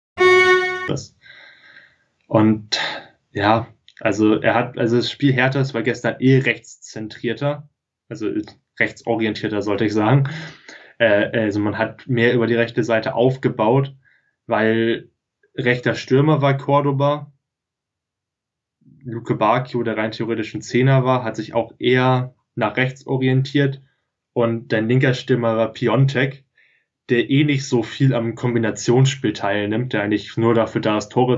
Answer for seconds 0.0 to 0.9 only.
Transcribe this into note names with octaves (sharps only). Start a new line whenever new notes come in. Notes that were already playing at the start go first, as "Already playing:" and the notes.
F#4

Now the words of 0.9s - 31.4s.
ist. Und ja, also er hat, also das Spiel Herthas war gestern eh rechtszentrierter, also rechtsorientierter sollte ich sagen. Äh, also man hat mehr über die rechte Seite aufgebaut, weil rechter Stürmer war Cordoba, Luke Bacchio, der rein theoretisch ein Zehner war, hat sich auch eher nach rechts orientiert und dein linker Stürmer war Piontek, der eh nicht so viel am Kombinationsspiel teilnimmt, der eigentlich nur dafür da ist, Tore